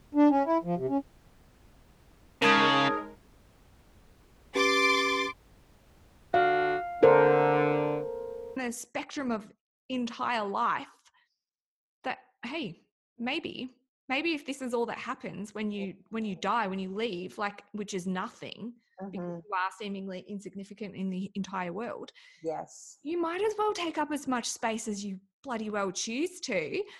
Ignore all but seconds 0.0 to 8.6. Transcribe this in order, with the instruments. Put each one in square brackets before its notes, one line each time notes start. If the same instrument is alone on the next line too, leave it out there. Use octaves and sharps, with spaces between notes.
[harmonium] D4
C#4
E4
F3
C3
C#4
[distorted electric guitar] C#3 [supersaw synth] G#3 A#4 [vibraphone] D#4 D#6 [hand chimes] C#5 A5 G#6
[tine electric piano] C#4 G4 B4 [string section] C6 D6 A6
[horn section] D3 D4 F#4 [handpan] F5
[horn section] D3 [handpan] A4 A#4 C5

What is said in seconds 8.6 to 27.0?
the spectrum of entire life that, hey, maybe, maybe if this is all that happens when you when you die, when you leave, like which is nothing, mm-hmm. because you are seemingly insignificant in the entire world. Yes. You might as well take up as much space as you bloody well choose to